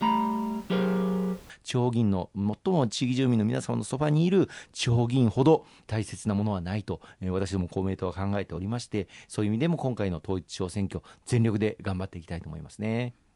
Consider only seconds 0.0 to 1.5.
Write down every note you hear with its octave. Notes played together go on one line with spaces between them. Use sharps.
G3 A3 A#5 B5
F#3 G4 G#4 A#4 C5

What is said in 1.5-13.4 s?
地方議員の最も地域住民の皆様のそばにいる地方議員ほど大切なものはないと、私ども公明党は考えておりましてそういう意味でも今回の統一地方選挙全力で頑張っていきたいと思いますね。